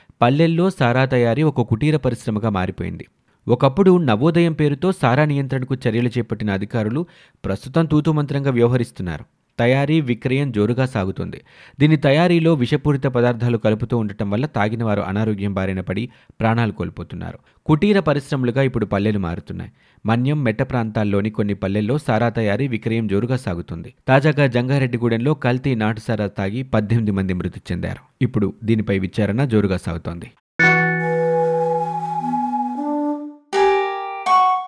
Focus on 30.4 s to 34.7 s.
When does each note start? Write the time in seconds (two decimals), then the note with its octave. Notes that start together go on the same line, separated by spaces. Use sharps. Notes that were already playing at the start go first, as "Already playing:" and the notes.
30.59 E3 F#4 F#6 A6 C#7
31.01 B4 G#5
32.20 B3
32.77 D4
33.53 G4 A#4 G#5
34.26 F#5 C#6